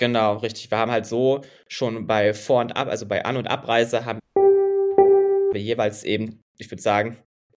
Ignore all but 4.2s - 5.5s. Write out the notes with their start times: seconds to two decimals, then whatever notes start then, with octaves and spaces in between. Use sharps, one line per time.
4.36 G4
4.98 G4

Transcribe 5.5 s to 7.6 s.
wir jeweils eben, ich würde sagen,